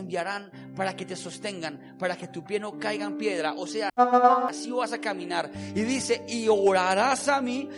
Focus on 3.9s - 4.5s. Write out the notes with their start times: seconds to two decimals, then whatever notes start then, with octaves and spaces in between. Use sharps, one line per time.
3.98 B3
4.12 B3
4.23 B3
4.28 C4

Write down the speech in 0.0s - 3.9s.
enviarán para que te sostengan, para que tu pie no caiga en piedra. O sea,